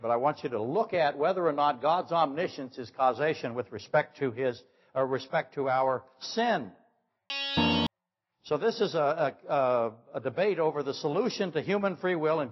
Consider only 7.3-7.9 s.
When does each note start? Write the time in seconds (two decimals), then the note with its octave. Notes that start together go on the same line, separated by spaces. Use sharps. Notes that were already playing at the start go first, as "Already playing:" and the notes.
Already playing: C#4
7.57 F2 E3 A#3 D4